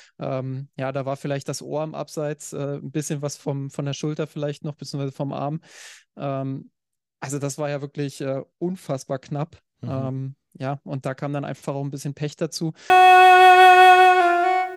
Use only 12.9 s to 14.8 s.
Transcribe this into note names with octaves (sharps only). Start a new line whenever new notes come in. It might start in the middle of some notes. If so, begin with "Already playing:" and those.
Already playing: F#4
F4
F#4